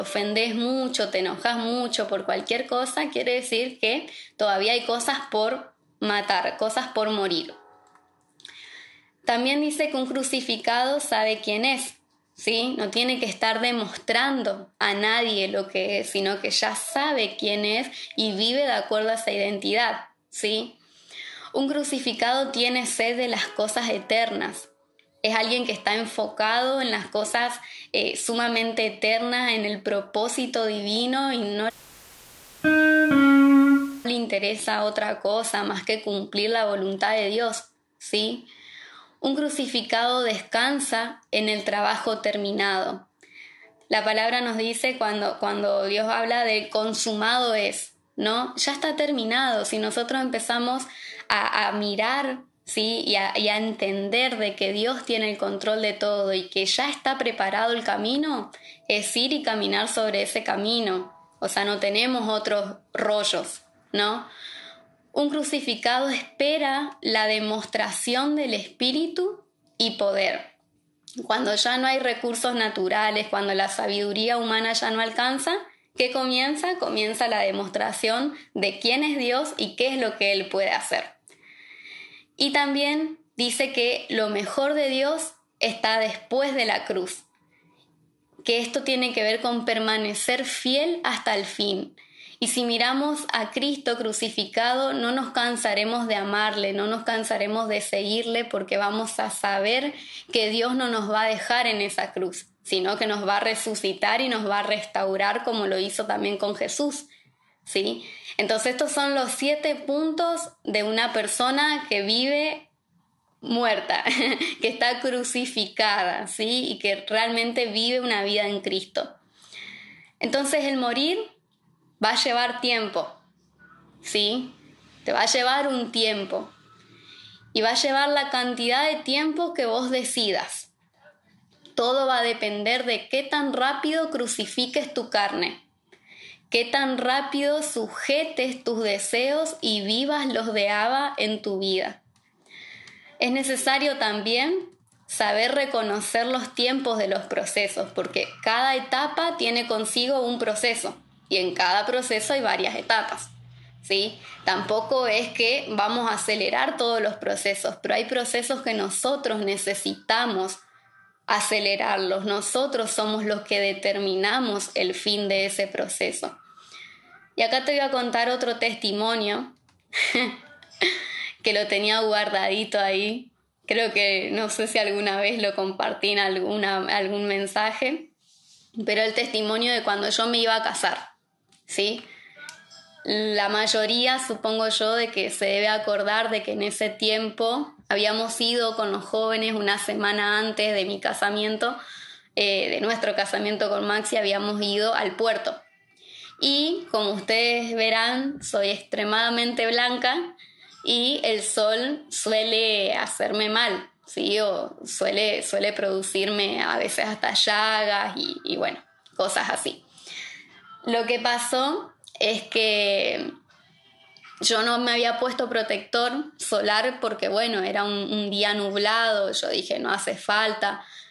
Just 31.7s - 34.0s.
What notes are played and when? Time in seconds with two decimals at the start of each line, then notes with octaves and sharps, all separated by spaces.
32.64 D#4
33.11 C#4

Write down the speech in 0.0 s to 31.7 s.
ofendes mucho, te enojas mucho por cualquier cosa, quiere decir que todavía hay cosas por matar, cosas por morir. También dice que un crucificado sabe quién es, ¿sí? No tiene que estar demostrando a nadie lo que es, sino que ya sabe quién es y vive de acuerdo a esa identidad, ¿sí? Un crucificado tiene sed de las cosas eternas, es alguien que está enfocado en las cosas eh, sumamente eternas, en el propósito divino y no